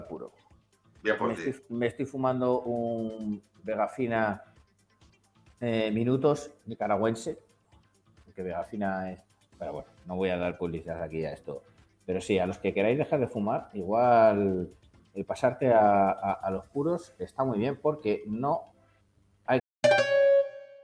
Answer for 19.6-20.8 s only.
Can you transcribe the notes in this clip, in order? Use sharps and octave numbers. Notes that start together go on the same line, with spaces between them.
D5
G5
C#5